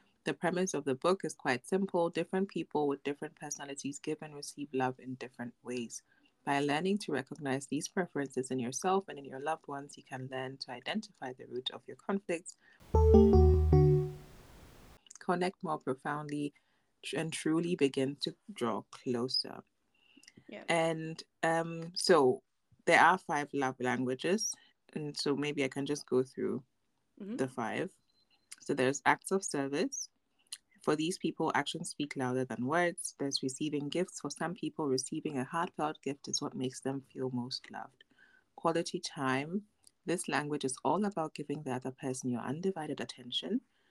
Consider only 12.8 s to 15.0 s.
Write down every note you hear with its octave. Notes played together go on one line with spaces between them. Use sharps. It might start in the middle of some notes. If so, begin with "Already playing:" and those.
D#2 A4
A3 G4
D#2 F#4
D#2
D3 F#4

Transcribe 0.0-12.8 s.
The premise of the book is quite simple. Different people with different personalities give and receive love in different ways. By learning to recognize these preferences in yourself and in your loved ones, you can learn to identify the root of your conflicts,